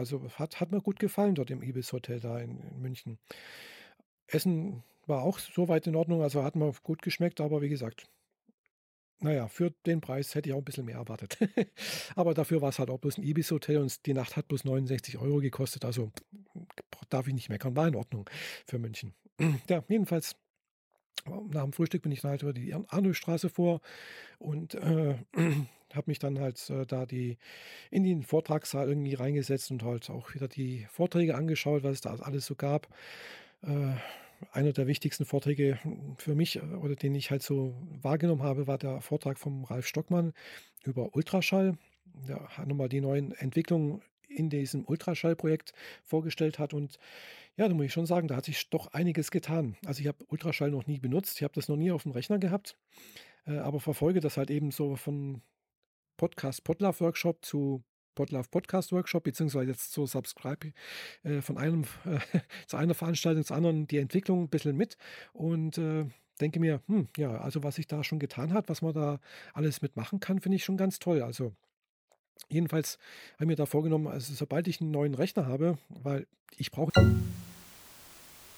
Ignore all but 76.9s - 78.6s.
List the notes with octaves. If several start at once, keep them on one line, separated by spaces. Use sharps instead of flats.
F2 A2 F#3 F6 B6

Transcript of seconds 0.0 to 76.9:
Also hat, hat mir gut gefallen dort im Ibis Hotel da in, in München. Essen war auch soweit in Ordnung, also hat mir gut geschmeckt, aber wie gesagt, naja, für den Preis hätte ich auch ein bisschen mehr erwartet. Aber dafür war es halt auch bloß ein Ibis-Hotel und die Nacht hat bloß 69 Euro gekostet. Also darf ich nicht meckern, war in Ordnung für München. Ja, jedenfalls nach dem Frühstück bin ich dann halt über die Arnulfstraße vor und äh, habe mich dann halt äh, da die in den Vortragssaal irgendwie reingesetzt und halt auch wieder die Vorträge angeschaut, was es da alles so gab. Äh, einer der wichtigsten Vorträge für mich oder den ich halt so wahrgenommen habe, war der Vortrag vom Ralf Stockmann über Ultraschall. Der hat nochmal die neuen Entwicklungen in diesem Ultraschallprojekt vorgestellt hat. Und ja, da muss ich schon sagen, da hat sich doch einiges getan. Also ich habe Ultraschall noch nie benutzt, ich habe das noch nie auf dem Rechner gehabt, äh, aber verfolge das halt eben so von Podcast Podlove Workshop zu Podlove Podcast Workshop, beziehungsweise jetzt so Subscribe äh, von einem äh, zu einer Veranstaltung zur anderen die Entwicklung ein bisschen mit und äh, denke mir, hm, ja, also was sich da schon getan hat, was man da alles mitmachen kann, finde ich schon ganz toll. Also Jedenfalls habe ich mir da vorgenommen, also sobald ich einen neuen Rechner habe, weil ich brauche